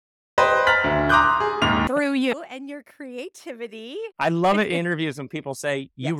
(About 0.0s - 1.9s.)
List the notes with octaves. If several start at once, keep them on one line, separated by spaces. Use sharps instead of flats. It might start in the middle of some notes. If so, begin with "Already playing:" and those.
B4 C5 D#5 G5
A#5 F6 A6 B6 F#7
D2
A#5 C6 D6 D#6 F#6 G6
G#4
D#2 G#2 F7